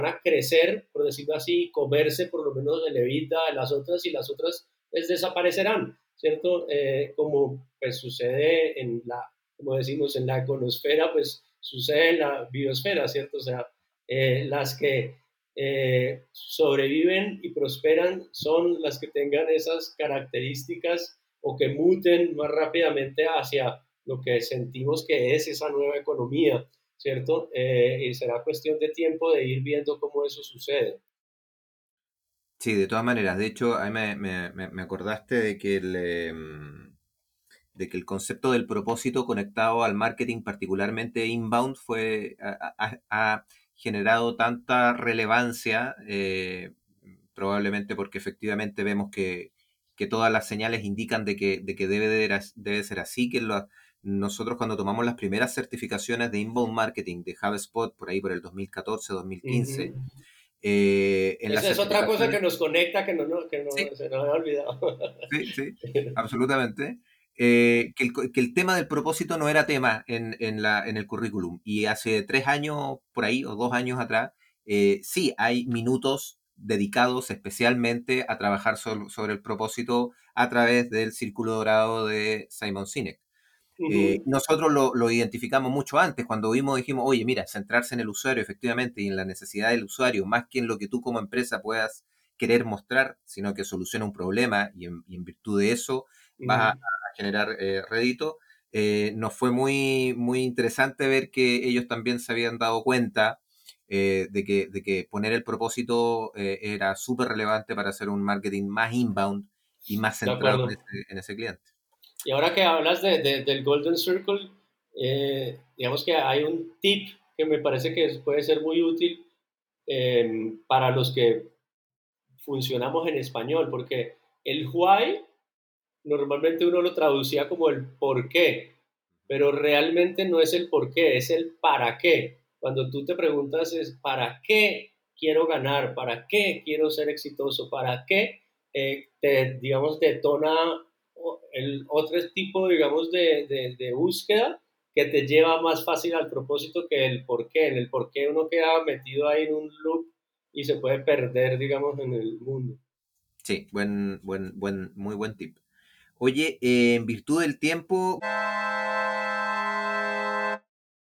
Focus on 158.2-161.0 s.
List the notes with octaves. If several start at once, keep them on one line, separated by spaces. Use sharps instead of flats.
G#3 C5 E5 A5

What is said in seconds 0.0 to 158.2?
a crecer, por decirlo así, comerse por lo menos el levita las otras y las otras pues, desaparecerán, ¿cierto? Eh, como pues sucede en la, como decimos, en la econosfera, pues sucede en la biosfera, ¿cierto? O sea, eh, las que sobreviven y prosperan son las que tengan esas características o que muten más rápidamente hacia lo que sentimos que es esa nueva economía, ¿cierto? Eh, y será cuestión de tiempo de ir viendo cómo eso sucede. Sí, de todas maneras. De hecho, a me, acordaste de que, el, em, de que el concepto del propósito conectado al marketing, particularmente inbound, fue, ha, generado tanta relevancia, eh, probablemente porque efectivamente vemos que, todas las señales indican de que, de que debe, debe ser así, que nosotros cuando tomamos las primeras certificaciones de inbound marketing de HubSpot, por ahí por el 2014, 2015, eh, Esa es otra cosa que nos conecta que no, que no se nos había olvidado. Sí, sí, absolutamente. Eh, que, el, que, el, tema del propósito no era tema en, en, la, en el currículum. Y hace tres años, por ahí, o dos años atrás, eh, sí, hay minutos dedicados especialmente a trabajar sobre, sobre, el propósito a través del Círculo Dorado de Simon Sinek. Eh, nosotros lo, identificamos mucho antes, cuando vimos, dijimos, oye, mira, centrarse en el usuario efectivamente y en la necesidad del usuario, más que en lo que tú como empresa puedas querer mostrar, sino que soluciona un problema y en, virtud de eso vas a, generar eh, rédito. Eh, nos fue muy, muy interesante ver que ellos también se habían dado cuenta de, que, de que poner el propósito era súper relevante para hacer un marketing más inbound y más centrado en ese cliente. Y ahora que hablas de, del Golden Circle, eh, digamos que hay un tip que me parece que puede ser muy útil em, para los que funcionamos en español, porque el why normalmente uno lo traducía como el por qué, pero realmente no es el por qué, es el para qué. Cuando tú te preguntas es para qué quiero ganar, para qué quiero ser exitoso, para qué eh, te, digamos, detona el otro tipo, digamos, de, de, búsqueda que te lleva más fácil al propósito que el por qué. En el por qué uno queda metido ahí en un loop y se puede perder, digamos, en el mundo. Sí, buen, buen, buen, muy buen tip. Oye, eh, en virtud del tiempo,